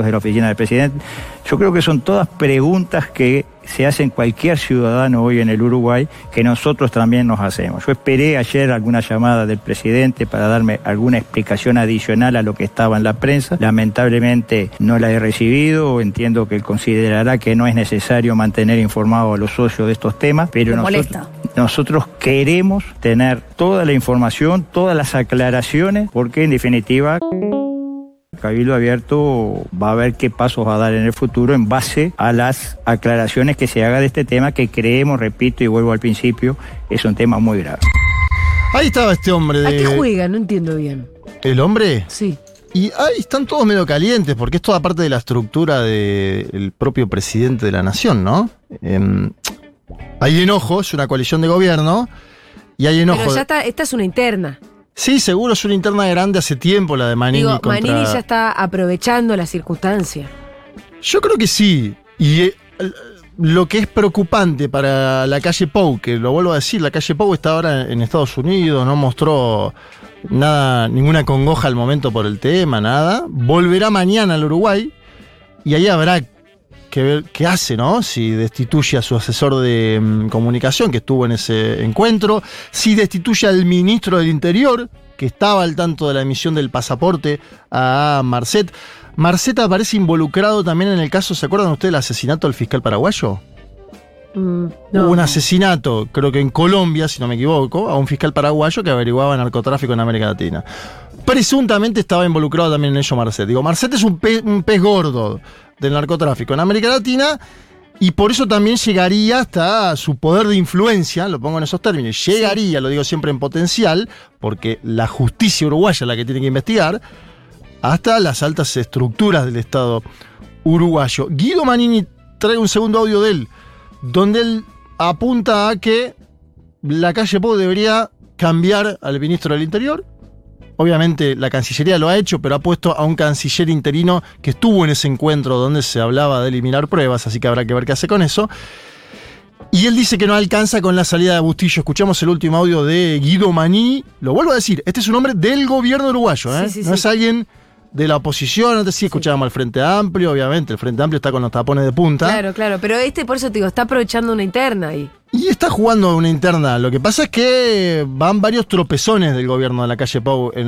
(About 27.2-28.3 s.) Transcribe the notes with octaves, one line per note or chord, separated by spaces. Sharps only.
E4
F#3
G#3
C#4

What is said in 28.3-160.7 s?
Cabildo Abierto va a ver qué pasos va a dar en el futuro en base a las aclaraciones que se haga de este tema que creemos, repito y vuelvo al principio, es un tema muy grave. Ahí estaba este hombre ¿A qué de. juega? No entiendo bien. ¿El hombre? Sí. Y ahí están todos medio calientes, porque es toda parte de la estructura del propio presidente de la nación, ¿no? Em, hay enojo, es una coalición de gobierno, y hay enojo. Pero ya de- está, esta es una interna. Sí, seguro es una interna grande hace tiempo la de Manini Digo, contra... Manini ya está aprovechando la circunstancia. Yo creo que sí. Y eh, lo que es preocupante para la calle Pou, que lo vuelvo a decir, la calle Pou está ahora en Estados Unidos, no mostró nada, ninguna congoja al momento por el tema, nada. Volverá mañana al Uruguay y ahí habrá que ver qué hace, ¿no? Si destituye a su asesor de mm, comunicación que estuvo en ese encuentro, si destituye al ministro del Interior que estaba al tanto de la emisión del pasaporte a Marcet. Marcet aparece involucrado también en el caso, ¿se acuerdan ustedes del asesinato del fiscal paraguayo? Mm, no. Hubo un asesinato, creo que en Colombia, si no me equivoco, a un fiscal paraguayo que averiguaba narcotráfico en América Latina. Presuntamente estaba involucrado también en ello Marcet. Digo, Marcet es un pez, un pez gordo del narcotráfico en América Latina y por eso también llegaría hasta su poder de influencia, lo pongo en esos términos, llegaría, lo digo siempre en potencial, porque la justicia uruguaya es la que tiene que investigar, hasta las altas estructuras del Estado uruguayo. Guido Manini trae un segundo audio de él, donde él apunta a que la calle Pou debería cambiar al ministro del Interior. Obviamente la Cancillería lo ha hecho, pero ha puesto a un canciller interino que estuvo en ese encuentro donde se hablaba de eliminar pruebas, así que habrá que ver qué hace con eso. Y él dice que no alcanza con la salida de Bustillo. Escuchamos el último audio de Guido Manini. Lo vuelvo a decir, este es un hombre del gobierno uruguayo, ¿eh? Sí, sí, no sí. es alguien de la oposición. Antes sí escuchábamos al Frente Amplio, obviamente. El Frente Amplio está con los tapones de punta. Claro, claro. Pero este, por eso te digo, está aprovechando una interna ahí. Y está jugando una interna. Lo que pasa es que van varios tropezones del gobierno de la calle Pau en